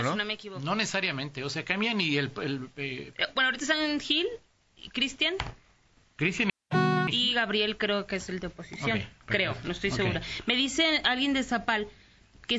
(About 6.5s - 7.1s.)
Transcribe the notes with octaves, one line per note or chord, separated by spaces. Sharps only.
C3 D#3 G3 B3 F#4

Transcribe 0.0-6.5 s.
¿no? No me equivoco. No necesariamente, o sea, cambian y el... el, eh, Eh, Bueno, ahorita están Gil, Cristian Cristian